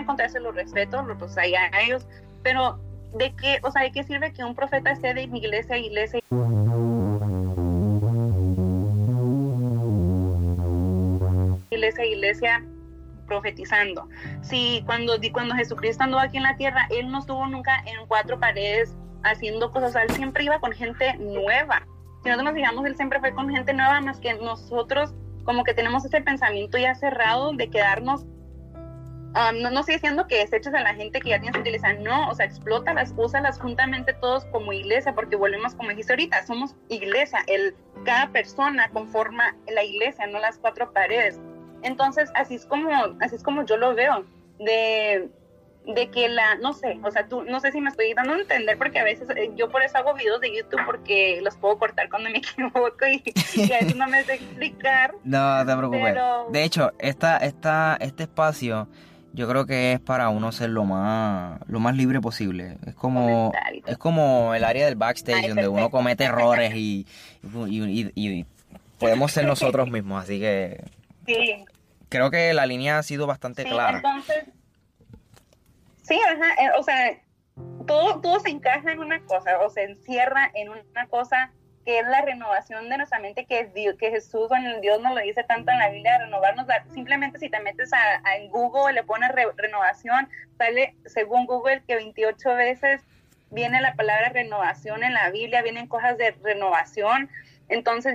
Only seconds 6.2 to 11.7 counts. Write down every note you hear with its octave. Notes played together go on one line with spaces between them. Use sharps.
B2
A#2
G#2
A#2
F#2
G#2
G#2
F#2
F2
G#2
G#2
A#2
F#2
F#2
G#2
B2
C#3
B2
A#2
G#2
F2
F#2
F2
F2
F#2
F#2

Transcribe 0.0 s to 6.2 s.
en contra de eso, lo respeto, pues ahí a ellos, pero de qué, o sea, de qué sirve que un profeta esté de iglesia, iglesia,